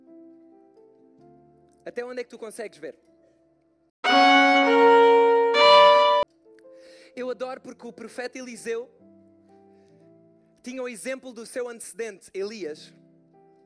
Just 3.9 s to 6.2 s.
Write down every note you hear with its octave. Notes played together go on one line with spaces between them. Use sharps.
C#4 F#5
A#4
D5 B5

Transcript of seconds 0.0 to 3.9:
Até onde é que tu consegues ver?